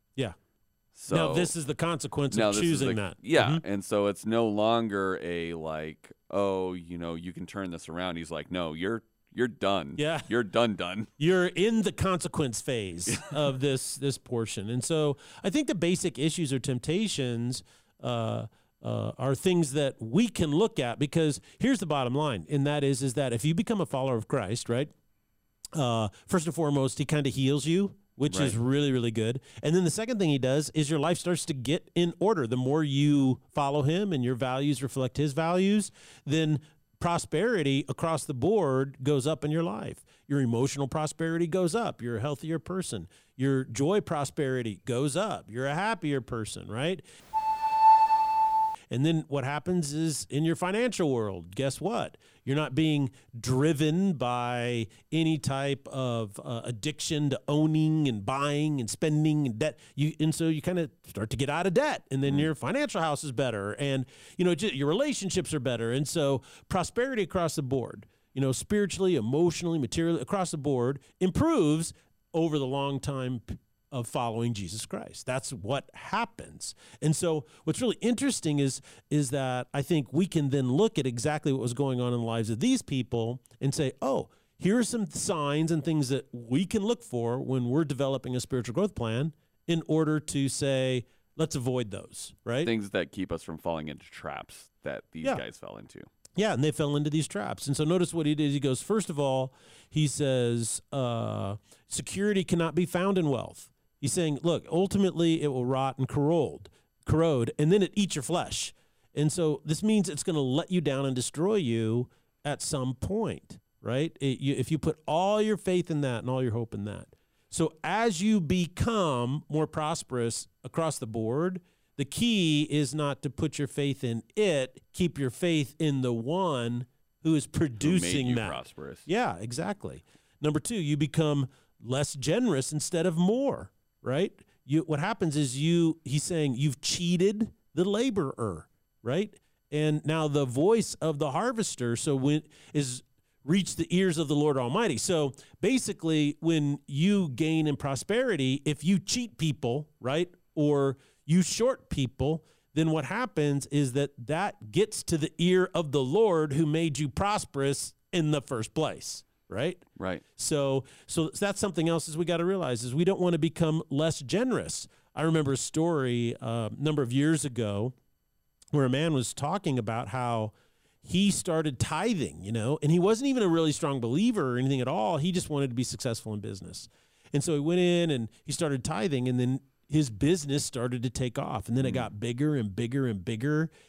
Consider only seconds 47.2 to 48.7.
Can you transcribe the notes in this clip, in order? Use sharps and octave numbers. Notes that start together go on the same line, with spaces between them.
A5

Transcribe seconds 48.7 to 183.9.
And then what happens is in your financial world, guess what? You're not being driven by any type of uh, addiction to owning and buying and spending and debt. You and so you kind of start to get out of debt, and then mm. your financial house is better, and you know just, your relationships are better, and so prosperity across the board you know, spiritually, emotionally, materially, across the board, improves over the long time of following Jesus Christ. That's what happens. And so what's really interesting is is that I think we can then look at exactly what was going on in the lives of these people and say, "Oh, here are some signs and things that we can look for when we're developing a spiritual growth plan in order to say, let's avoid those, right? Things that keep us from falling into traps that these yeah. guys fell into. Yeah, and they fell into these traps. And so notice what he did. He goes, first of all, he says, uh, security cannot be found in wealth. He's saying, look, ultimately it will rot and corrode, corrode, and then it eats your flesh. And so this means it's going to let you down and destroy you at some point, right? It, you, if you put all your faith in that and all your hope in that. So as you become more prosperous across the board, the key is not to put your faith in it, keep your faith in the one who is producing who that. prosperous. Yeah, exactly. Number 2, you become less generous instead of more, right? You what happens is you he's saying you've cheated the laborer, right? And now the voice of the harvester so when is reach the ears of the Lord Almighty. So basically when you gain in prosperity, if you cheat people, right? Or you short people, then what happens is that that gets to the ear of the Lord who made you prosperous in the first place right? Right. So so that's something else is we got to realize is we don't want to become less generous. I remember a story uh, a number of years ago where a man was talking about how he started tithing you know and he wasn't even a really strong believer or anything at all. He just wanted to be successful in business. And so he went in and he started tithing and then his business started to take off and then it mm. got bigger and bigger and bigger